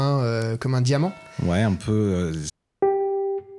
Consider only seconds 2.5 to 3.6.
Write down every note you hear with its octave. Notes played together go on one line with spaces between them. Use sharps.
G4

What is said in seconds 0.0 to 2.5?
un, comme un diamant? Ouais, un peu.